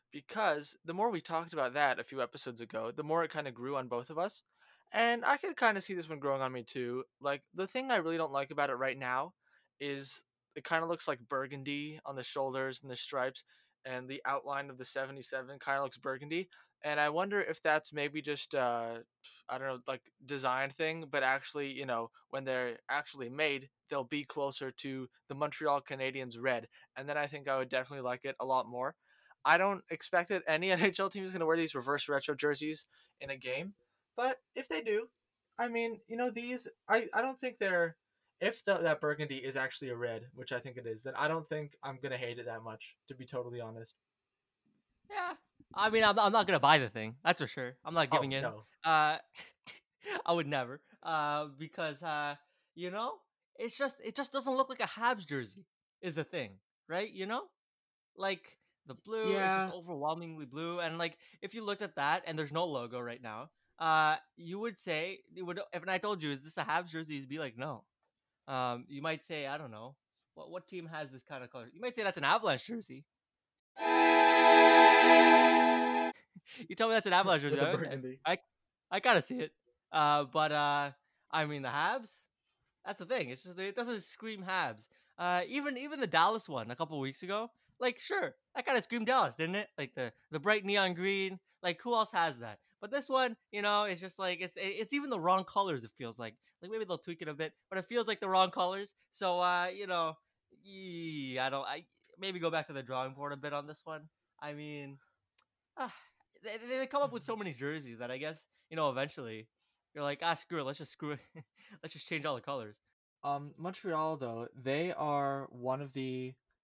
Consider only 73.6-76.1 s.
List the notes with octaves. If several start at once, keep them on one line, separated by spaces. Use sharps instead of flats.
B3 E4 G#4 E5 G5 A5